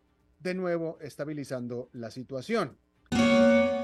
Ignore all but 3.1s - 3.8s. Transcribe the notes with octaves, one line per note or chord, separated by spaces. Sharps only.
A#3 B3 C#5